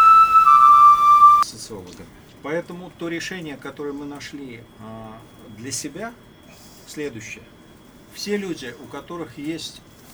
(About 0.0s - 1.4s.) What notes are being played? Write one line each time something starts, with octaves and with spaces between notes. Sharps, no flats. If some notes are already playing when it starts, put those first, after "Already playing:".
Already playing: E6
D6
D6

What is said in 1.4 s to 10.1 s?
социологами. Поэтому то решение, которое мы нашли а, для себя, следующее. Все люди, у которых есть